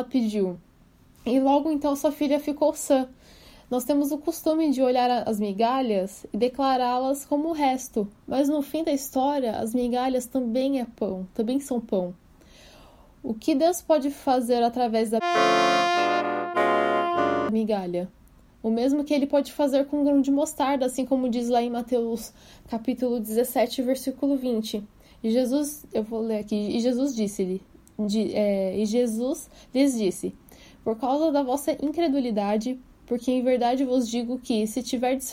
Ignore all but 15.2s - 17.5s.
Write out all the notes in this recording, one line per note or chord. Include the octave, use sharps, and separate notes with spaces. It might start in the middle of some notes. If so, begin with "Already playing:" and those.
Already playing: F4
D3 F3 A3 C#4
B2 G#3 B3 D4
F4
B2 G#3 C#4 F4
F#2 C#3 G#3 D4